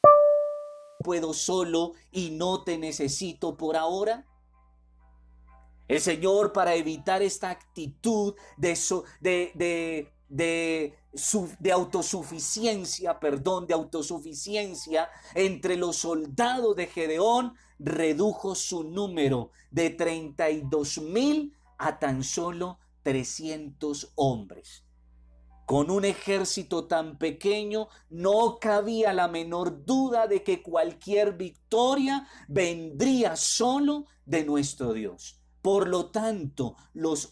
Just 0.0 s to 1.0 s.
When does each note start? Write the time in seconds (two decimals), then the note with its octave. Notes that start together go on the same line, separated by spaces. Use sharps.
0.04 D5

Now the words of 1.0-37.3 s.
puedo solo y no te necesito por ahora? El Señor para evitar esta actitud de, de, de, de autosuficiencia, perdón, de autosuficiencia entre los soldados de Gedeón, redujo su número de 32 mil a tan solo 300 hombres. Con un ejército tan pequeño no cabía la menor duda de que cualquier victoria vendría solo de nuestro Dios. Por lo tanto, los